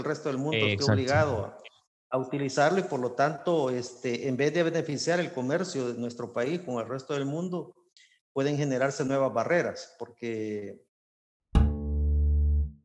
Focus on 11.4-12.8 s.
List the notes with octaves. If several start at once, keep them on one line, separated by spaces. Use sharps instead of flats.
D2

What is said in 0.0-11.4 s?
resto del mundo eh, esté obligado a, a utilizarlo y por lo tanto, este, en vez de beneficiar el comercio de nuestro país con el resto del mundo, pueden generarse nuevas barreras, porque